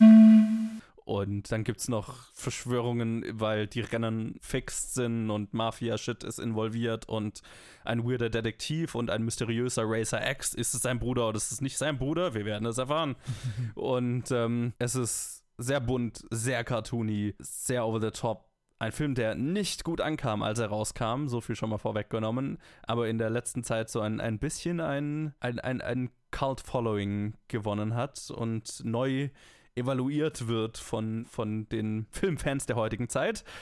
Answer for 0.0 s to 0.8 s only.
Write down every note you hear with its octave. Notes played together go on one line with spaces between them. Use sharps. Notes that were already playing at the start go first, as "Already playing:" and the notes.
Already playing: A3